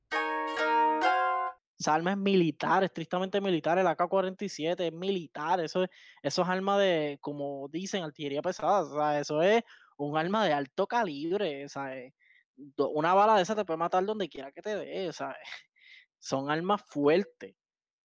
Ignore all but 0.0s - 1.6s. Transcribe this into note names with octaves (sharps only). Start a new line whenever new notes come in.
D#4 A#4 C#5 G#5
A#3 D#4 A#4
F#4 C5 F5 G#5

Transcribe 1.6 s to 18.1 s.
Esa arma es militar, estrictamente militar. El AK-47 es militar. Eso, es, eso es arma de, como dicen, artillería pesada. O sea, eso es un arma de alto calibre. O sea, una bala de esa te puede matar donde quiera que te dé. O sea, son armas fuertes.